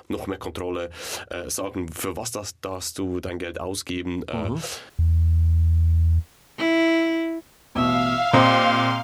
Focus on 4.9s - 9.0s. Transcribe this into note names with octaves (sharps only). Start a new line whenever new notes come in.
E2
E4
A1 B2 E5 F5
A#2 C4 G4 D#5 A#5 C6 D#6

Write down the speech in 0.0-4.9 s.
Noch mehr Kontrolle, äh, sagen, für was das, darfst du dein Geld ausgeben, äh, mhm.